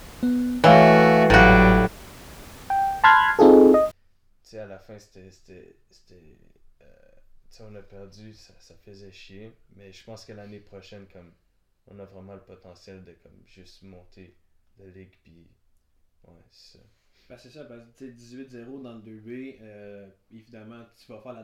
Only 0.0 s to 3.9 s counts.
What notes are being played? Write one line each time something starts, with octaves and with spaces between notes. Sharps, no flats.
B3
E3 A3 F#4 C#5 E5 F5
G#1 A2 F#3 G3 F#4 F5
G5
A5 B5 C6 F6 F#6 G#6
C4 D#4 F4 G#4 A4
D#5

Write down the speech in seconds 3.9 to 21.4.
sais, à la fin, c'était, sais, on a perdu, ça, ça faisait chier, mais je pense que l'année prochaine, comme, on a vraiment le potentiel de, comme, juste monter de ligue, puis, ouais, c'est ça. Ben, c'est ça, parce que 18-0 dans le 2B, euh, évidemment, tu vas faire la